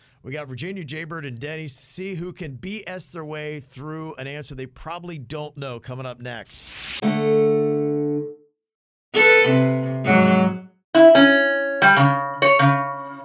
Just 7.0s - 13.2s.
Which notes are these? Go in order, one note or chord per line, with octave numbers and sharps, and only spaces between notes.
D3 A3
A4 B4
C3
G#2 F#3
E4
C#4
G3
C#3
C#5
C#3